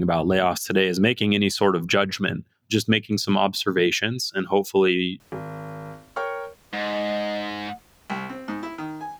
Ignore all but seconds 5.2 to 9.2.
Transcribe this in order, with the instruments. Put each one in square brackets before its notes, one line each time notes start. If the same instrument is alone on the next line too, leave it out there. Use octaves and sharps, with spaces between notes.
[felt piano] G#1
A#4 C#5 G5 C#6 F6
[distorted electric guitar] G#2 [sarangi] D#5
[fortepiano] C2
C4
G#2
E4
D#3
G#5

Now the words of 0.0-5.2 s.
about layoffs today is making any sort of judgment, just making some observations and hopefully